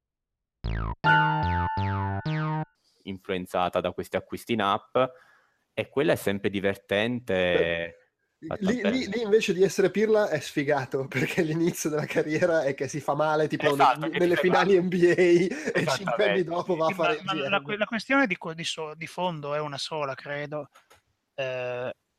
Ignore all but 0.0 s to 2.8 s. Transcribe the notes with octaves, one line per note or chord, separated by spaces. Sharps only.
A1
D#3 A5 F6 F#6
F2
G2
D#3